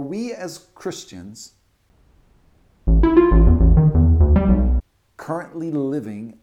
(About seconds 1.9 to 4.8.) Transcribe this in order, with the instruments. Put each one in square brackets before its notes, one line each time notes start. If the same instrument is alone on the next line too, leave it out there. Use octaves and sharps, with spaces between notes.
[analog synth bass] A1
E4
F4
A1
E2
A1
D#3
E2
D2
G3
B1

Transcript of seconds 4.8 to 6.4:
currently living